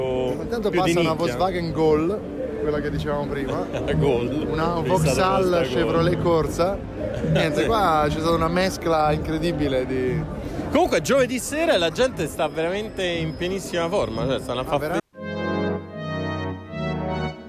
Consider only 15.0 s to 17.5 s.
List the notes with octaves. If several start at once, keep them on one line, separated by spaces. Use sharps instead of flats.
F#2 E3 G#3 C5
F#2 D#3 A3 D#5
D#2 D#3 F#3 A3 E5
F#5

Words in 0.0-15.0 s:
Intanto più passa una. Volkswagen Gol, quella che dicevamo prima. Gol. Una Vauxhall. Chevrolet Corsa. Niente, qua c'è stata una mescla incredibile di. Comunque giovedì sera la gente sta veramente in pienissima forma, cioè stanno a Ah, fare